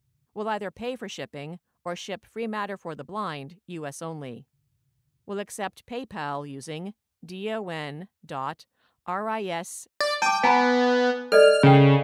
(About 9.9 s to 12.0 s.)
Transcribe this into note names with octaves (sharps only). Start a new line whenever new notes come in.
D5
G5 A5 D6
B3 G#5 A#5 B5
A4 D5 D#5 F6
C#3 C#4 G5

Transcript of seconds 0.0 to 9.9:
Will either pay for shipping or ship free matter for the blind, US only will accept PayPal using don.risavy